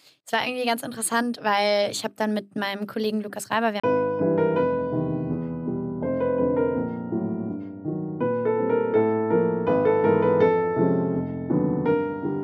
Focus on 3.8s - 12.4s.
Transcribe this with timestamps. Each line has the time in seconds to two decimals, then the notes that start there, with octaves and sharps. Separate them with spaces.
3.83 G#1 B4
4.19 G2 E3 G3 B4
4.38 A#4
4.56 F1 B4
4.92 E2 C3 D#3
5.29 E2
5.65 B2 G3
6.01 F1 C5
6.20 B4
6.38 F2 D3 B4
6.56 A#4
6.75 A#1
7.11 A2 F#3
7.48 G2
7.84 D#3 F#3
8.20 A#2 B4
8.45 A4
8.57 G3 C4
8.69 A#4
8.94 A2 A4
9.30 F3 A#3 A#4
9.67 G#1 B4
9.85 A4
10.03 G#2 E3 G#3 B3 A#4
10.22 B4
10.40 F2 A4
10.76 C3 F3 G#3 C#4
11.13 F1
11.50 D#2 D3 F#3 B3
11.86 G2 A#4
12.22 D3 G3